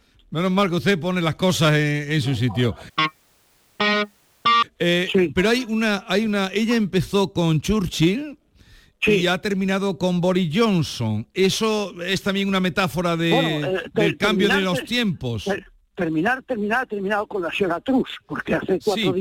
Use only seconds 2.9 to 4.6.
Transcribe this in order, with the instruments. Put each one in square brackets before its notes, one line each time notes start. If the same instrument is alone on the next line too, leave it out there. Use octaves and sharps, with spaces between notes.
[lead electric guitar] D#3
G#3
A#3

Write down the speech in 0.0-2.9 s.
Menos mal que usted pone las cosas en, en su sitio.